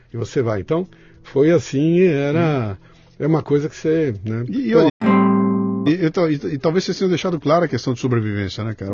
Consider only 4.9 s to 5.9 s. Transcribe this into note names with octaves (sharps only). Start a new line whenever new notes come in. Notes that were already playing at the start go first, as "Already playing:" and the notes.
A2 G3 C4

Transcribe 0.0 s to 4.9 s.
E você vai. Então, foi assim, era. Uhum. é uma coisa que você. Né? E,